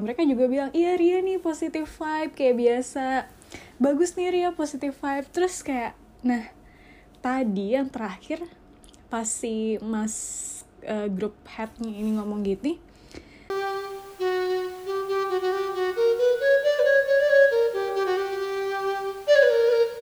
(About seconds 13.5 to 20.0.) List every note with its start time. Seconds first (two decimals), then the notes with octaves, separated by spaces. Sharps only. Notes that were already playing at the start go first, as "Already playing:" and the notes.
Already playing: G4
14.19 F#4
14.86 G4
15.08 G4
15.29 F#4
15.41 F#4
15.52 G4
15.74 F#4
15.96 A#4
16.18 B4
16.40 C#5
16.63 D5
16.79 B4
16.84 C#5
17.06 C#5
17.20 D5
17.29 C#5
17.51 A#4
17.73 G4
17.95 G4
18.06 F#4
18.17 G4
19.27 D5
19.35 C#5
19.42 B4
19.50 A#4
19.68 B4
19.72 A#4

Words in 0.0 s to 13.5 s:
mereka juga bilang, iya Ria nih positive vibe kayak biasa. Bagus nih Ria positive vibe. Terus kayak, nah tadi yang terakhir pas si mas uh, grup headnya ini ngomong gitu,